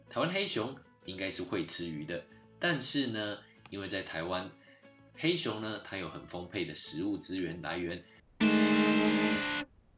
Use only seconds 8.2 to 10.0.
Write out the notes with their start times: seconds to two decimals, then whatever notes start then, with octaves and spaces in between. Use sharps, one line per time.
8.41 D#3 G#3 A3 D4 C5